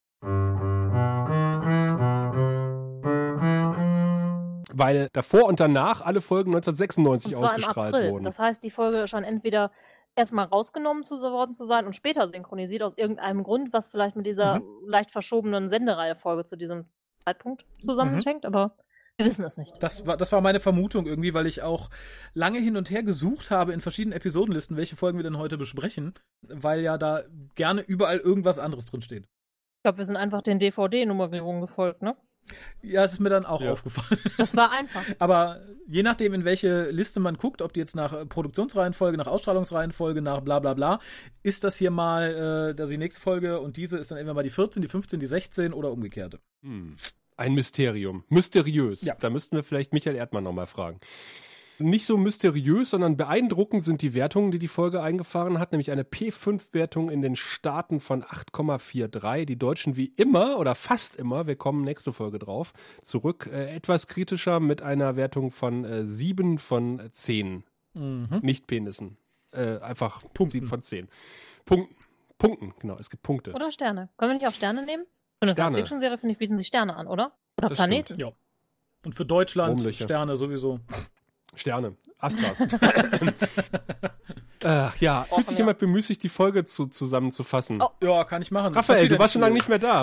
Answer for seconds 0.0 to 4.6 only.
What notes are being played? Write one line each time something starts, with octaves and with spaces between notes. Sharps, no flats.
G2
G2
B2
D#3
E3
B2
C3
D3
E3
F3